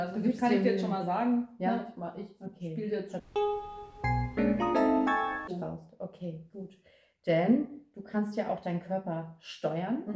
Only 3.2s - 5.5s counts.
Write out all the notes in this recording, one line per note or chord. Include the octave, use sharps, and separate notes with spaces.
G#4
B1 B2 G#5 C7
G#3 A#3 C#4 D4
D4 F4 A#5 D#6
C4 D#4 A4 D#5 E5 A5
G5 G#5 C#6 E6 G#6 A6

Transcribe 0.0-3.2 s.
Also das kann ich dir jetzt schon mal sagen. Ja? Ne, Ich, ich Okay, spiele dir zu.